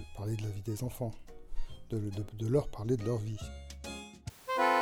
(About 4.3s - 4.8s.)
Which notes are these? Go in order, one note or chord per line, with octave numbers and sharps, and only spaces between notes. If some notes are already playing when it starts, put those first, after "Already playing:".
C5
C4 F4 A4 B4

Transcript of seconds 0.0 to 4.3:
parler de la vie des enfants, de leur parler de leur vie.